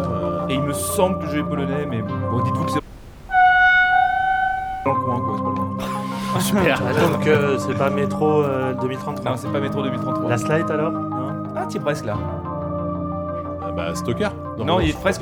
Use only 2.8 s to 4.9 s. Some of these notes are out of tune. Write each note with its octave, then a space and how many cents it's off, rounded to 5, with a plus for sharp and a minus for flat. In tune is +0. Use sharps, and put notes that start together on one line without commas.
F#5 -15
F#5 +45